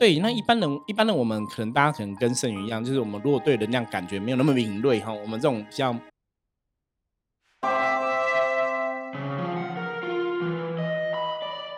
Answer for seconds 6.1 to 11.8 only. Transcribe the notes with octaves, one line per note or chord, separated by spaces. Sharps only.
C4 E5 D6
C#3
F3
F#5
A#4
F4
E3
D#5
B5
D5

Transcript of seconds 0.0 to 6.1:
对，那一般人，一般的我们可能大家可能跟圣宇一样，就是我们如果对能量感觉没有那么敏锐哈，我们这种比较